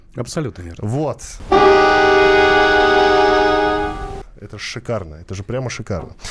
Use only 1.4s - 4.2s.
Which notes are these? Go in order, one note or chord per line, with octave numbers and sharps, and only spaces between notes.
D#4 G4 G#4 F#5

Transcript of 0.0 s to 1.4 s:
Абсолютно верно. Вот,